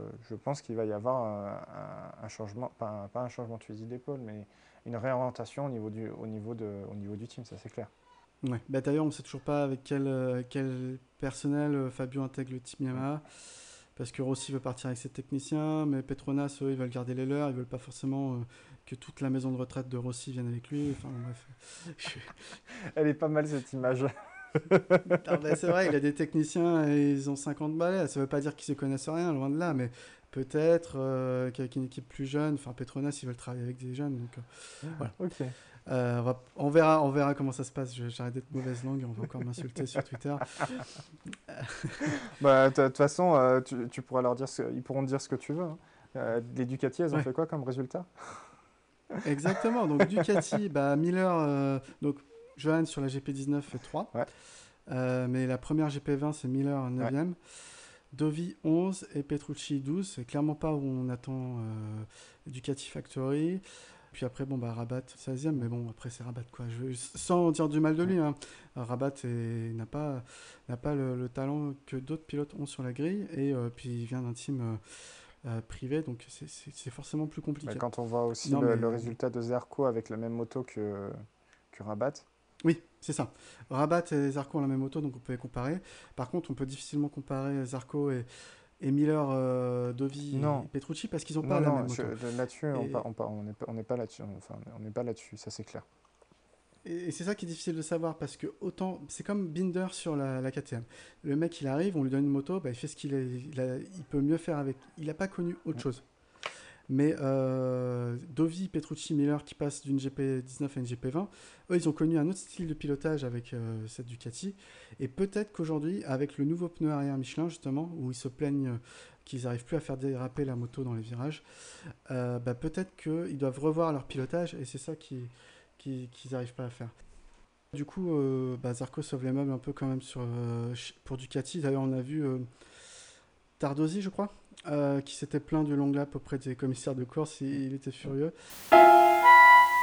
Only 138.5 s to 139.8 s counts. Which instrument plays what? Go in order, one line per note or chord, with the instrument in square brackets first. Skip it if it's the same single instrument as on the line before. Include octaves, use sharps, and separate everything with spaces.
[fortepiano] F4 E5 G#5
[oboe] B5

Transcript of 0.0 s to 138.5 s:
je pense qu'il va y avoir un, changement, pas, pas, un changement de fusil d'épaule, mais une réorientation au niveau du au niveau de au niveau du team, ça c'est clair. Ouais. Bah, D'ailleurs, on ne sait toujours pas avec quel, euh, quel personnel euh, Fabio intègre le team Yamaha. Parce que Rossi veut partir avec ses techniciens, mais Petronas, eux, ils veulent garder les leurs. Ils veulent pas forcément euh, que toute la maison de retraite de Rossi vienne avec lui. Enfin, bref. Elle est pas mal cette image. Ah, bah, c'est vrai, il a des techniciens et ils ont 50 balais. Ça veut pas dire qu'ils se connaissent rien, loin de là, mais peut-être euh, qu'avec une équipe plus jeune, enfin Petronas, ils veulent travailler avec des jeunes. Donc, euh, voilà. Ok. Euh, on, verra, on verra comment ça se passe. J'arrête d'être mauvaise langue, on va encore m'insulter sur Twitter. bah, de toute façon, tu, pourras leur dire, ils pourront te dire ce que tu veux. Hein. les Ducati, elles ont fait quoi comme résultat? Exactement. Donc Ducati, bah, Miller, donc Johan sur la GP19 fait 3. mais la première GP20, c'est Miller 9ème. Dovi 11 et Petrucci 12. C'est clairement pas où on attend euh, Ducati Factory. Puis après, bon, bah, Rabat 16e, mais bon, après, c'est Rabat, quoi. Je, sans dire du mal de lui, hein. Rabat n'a pas, n'a pas le, talent que d'autres pilotes ont sur la grille, et euh, puis il vient d'un team euh, privé, donc c'est forcément plus compliqué. quand on voit aussi le, résultat de Zerko avec la même moto que, que Rabat, oui, c'est ça. Rabat et Zarco ont la même auto, donc on peut les comparer. Par contre, on peut difficilement comparer Zarco et, Miller, euh, Dovi et Petrucci parce qu'ils n'ont pas la même auto. Là-dessus, on n'est pas, là-dessus. Enfin, on n'est pas là-dessus, ça c'est clair. et, c'est ça qui est difficile de savoir parce que autant c'est comme Binder sur la, la, KTM. Le mec il arrive, on lui donne une moto, bah, il fait ce qu'il il, il, peut mieux faire avec. Il n'a pas connu autre chose. Mais euh, Dovi, Petrucci, Miller qui passent d'une GP19 à une GP20, eux ils ont connu un autre style de pilotage avec euh, cette Ducati. Et peut-être qu'aujourd'hui, avec le nouveau pneu arrière Michelin justement, où ils se plaignent qu'ils n'arrivent plus à faire déraper la moto dans les virages, euh, bah, peut-être qu'ils doivent revoir leur pilotage et c'est ça qu'ils n'arrivent pas à faire. Du coup, bah, Zarco sauve les meubles un peu quand même sur, pour Ducati. D'ailleurs, on a vu Tardosi, je crois, euh, qui s'était plaint du long lap auprès des commissaires de course. Il, était furieux.